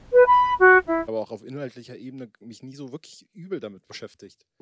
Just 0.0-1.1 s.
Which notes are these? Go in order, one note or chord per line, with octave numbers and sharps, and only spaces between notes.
B4
B5
F#4
E4